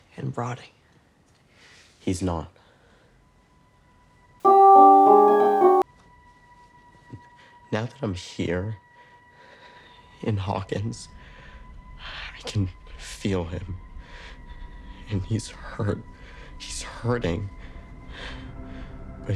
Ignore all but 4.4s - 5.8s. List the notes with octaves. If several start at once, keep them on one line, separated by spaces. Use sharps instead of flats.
G4
D4
G#3
G#5
G5
F#4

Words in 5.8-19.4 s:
Now that I'm here in Hawkins, I can feel him. And he's hurt. He's hurting. But